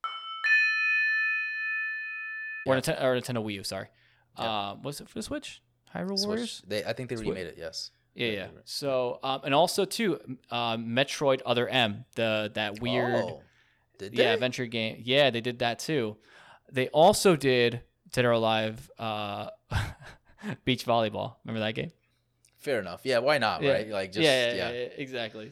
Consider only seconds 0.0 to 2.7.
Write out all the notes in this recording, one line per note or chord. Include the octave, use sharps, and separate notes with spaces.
E6
A6 D#7